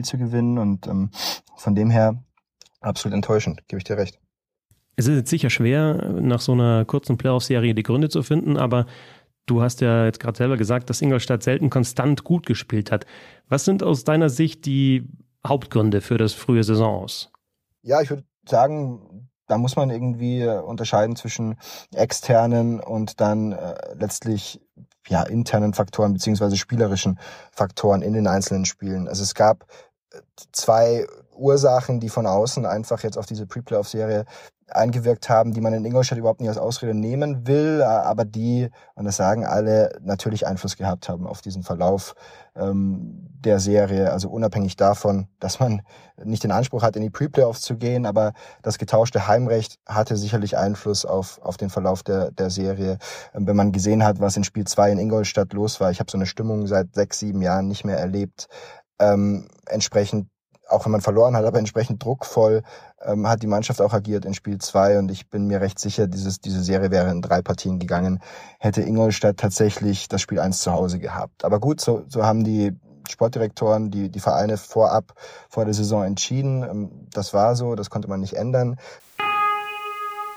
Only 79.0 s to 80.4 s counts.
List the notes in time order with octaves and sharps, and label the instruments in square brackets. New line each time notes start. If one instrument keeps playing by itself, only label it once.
[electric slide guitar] G#4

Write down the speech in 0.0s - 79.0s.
zu gewinnen. Und ähm, von dem her absolut enttäuschend, gebe ich dir recht. Es ist jetzt sicher schwer, nach so einer kurzen Playoff-Serie die Gründe zu finden, aber du hast ja jetzt gerade selber gesagt, dass Ingolstadt selten konstant gut gespielt hat. Was sind aus deiner Sicht die Hauptgründe für das frühe Saison aus? Ja, ich würde sagen, da muss man irgendwie äh, unterscheiden zwischen externen und dann äh, letztlich ja internen Faktoren beziehungsweise spielerischen Faktoren in den einzelnen Spielen. Also es gab äh, zwei Ursachen, die von außen einfach jetzt auf diese Pre-Playoff-Serie eingewirkt haben, die man in Ingolstadt überhaupt nicht als Ausrede nehmen will, aber die, und das sagen alle, natürlich Einfluss gehabt haben auf diesen Verlauf ähm, der Serie. Also unabhängig davon, dass man nicht den Anspruch hat, in die Pre-Playoffs zu gehen, aber das getauschte Heimrecht hatte sicherlich Einfluss auf, auf den Verlauf der, der Serie. Ähm, wenn man gesehen hat, was in Spiel 2 in Ingolstadt los war, ich habe so eine Stimmung seit sechs, sieben Jahren nicht mehr erlebt. Ähm, entsprechend auch wenn man verloren hat, aber entsprechend druckvoll ähm, hat die Mannschaft auch agiert in Spiel zwei und ich bin mir recht sicher, dieses, diese Serie wäre in drei Partien gegangen, hätte Ingolstadt tatsächlich das Spiel eins zu Hause gehabt. Aber gut, so, so haben die Sportdirektoren, die, die Vereine vorab vor der Saison entschieden. Ähm, das war so, das konnte man nicht ändern.